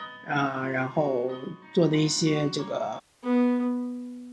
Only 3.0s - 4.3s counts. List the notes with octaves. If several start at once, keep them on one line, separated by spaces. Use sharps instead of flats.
B3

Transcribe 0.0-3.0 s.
啊，然后做的一些这个